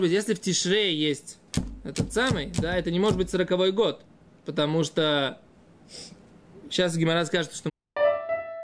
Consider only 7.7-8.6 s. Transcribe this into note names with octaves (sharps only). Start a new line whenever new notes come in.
D5
E5
E5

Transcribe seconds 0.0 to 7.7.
быть, если в Тишре есть этот самый, да, это не может быть сороковой год, потому что сейчас Гимара скажет, что